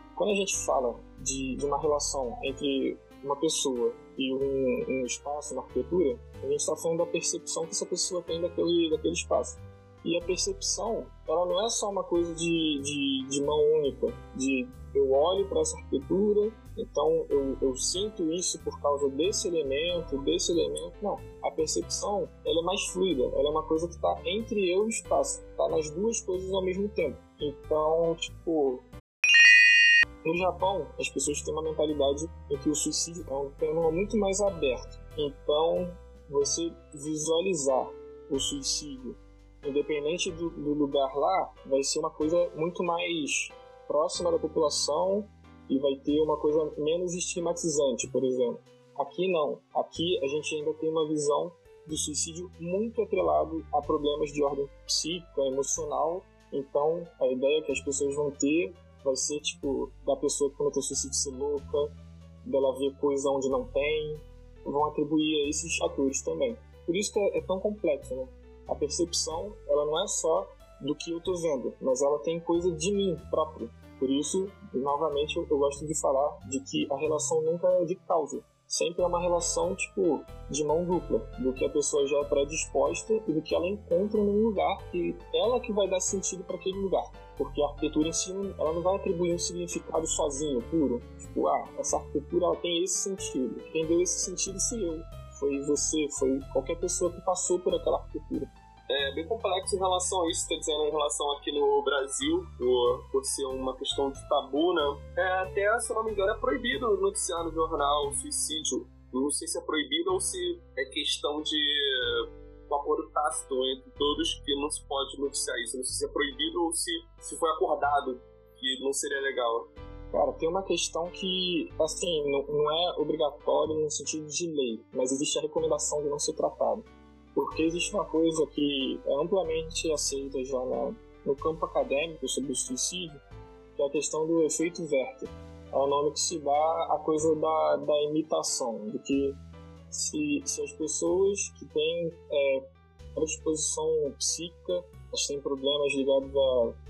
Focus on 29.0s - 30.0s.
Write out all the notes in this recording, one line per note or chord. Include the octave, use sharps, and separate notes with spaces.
D#7
F7
A#6
D#7
B6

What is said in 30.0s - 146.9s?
no Japão, as pessoas têm uma mentalidade em que o suicídio é um tema muito mais aberto. Então, você visualizar o suicídio independente do, do, lugar lá, vai ser uma coisa muito mais próxima da população e vai ter uma coisa menos estigmatizante, por exemplo. Aqui não. Aqui a gente ainda tem uma visão do suicídio muito atrelado a problemas de ordem psíquica, emocional. Então, a ideia que as pessoas vão ter vai ser, tipo, da pessoa que cometeu suicídio ser louca, dela ver coisa onde não tem. Vão atribuir a esses atores também. Por isso que é, é tão complexo, né? A percepção ela não é só do que eu estou vendo, mas ela tem coisa de mim próprio. Por isso, novamente, eu, gosto de falar de que a relação nunca é de causa. Sempre é uma relação, tipo, de mão dupla. Do que a pessoa já é predisposta e do que ela encontra num lugar que ela que vai dar sentido para aquele lugar. Porque a arquitetura em si, ela não vai atribuir um significado sozinho, puro. Tipo, ah, essa arquitetura ela tem esse sentido. Quem deu esse sentido fui eu foi você, foi qualquer pessoa que passou por aquela arquitetura. É bem complexo em relação a isso, está dizendo em relação aqui no Brasil, por, por ser uma questão de tabu, né? É, até, se não me engano, é proibido noticiar no jornal suicídio. Não sei se é proibido ou se é questão de um acordo tácito entre todos que não se pode noticiar isso. Não sei se é proibido ou se, se foi acordado que não seria legal. Cara, tem uma questão que, assim, não, não é obrigatório no sentido de lei, mas existe a recomendação de não ser tratado. Porque existe uma coisa que é amplamente aceita já na, no campo acadêmico sobre o suicídio, que é a questão do efeito Werther. É o nome que se dá à coisa da, da imitação, de que se, se as pessoas que têm é, predisposição psíquica, elas têm problemas ligados a